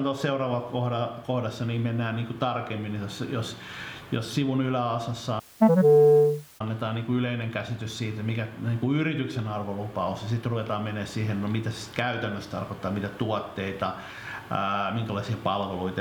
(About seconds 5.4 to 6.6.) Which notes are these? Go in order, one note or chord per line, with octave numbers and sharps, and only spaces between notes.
A3
E3
F#3
D3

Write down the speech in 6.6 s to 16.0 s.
annetaan niin kuin yleinen käsitys siitä, mikä niin kuin yrityksen arvolupaus, ja sitten ruvetaan menemään siihen, no mitä se käytännössä tarkoittaa, mitä tuotteita, ää, minkälaisia palveluita,